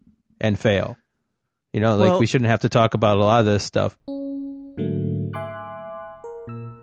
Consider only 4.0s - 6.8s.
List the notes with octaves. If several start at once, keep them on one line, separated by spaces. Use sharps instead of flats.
C#4
G#2 D3 F#3 A3 A#3
E5 G#5 C6 D6 F#6
A#4
A#2 E6